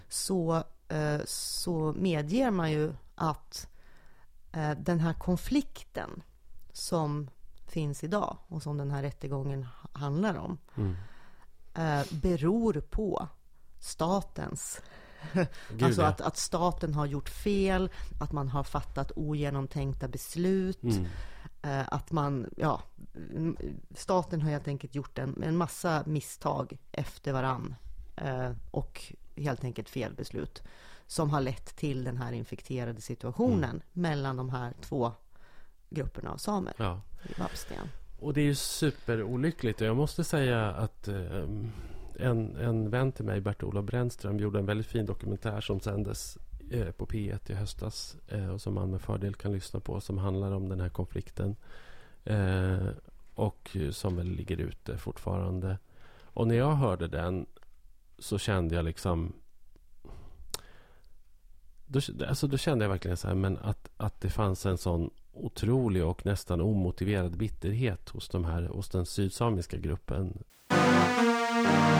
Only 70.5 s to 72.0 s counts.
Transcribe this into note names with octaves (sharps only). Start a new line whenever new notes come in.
G2 D3 F3 B3
A#3
G2 D#3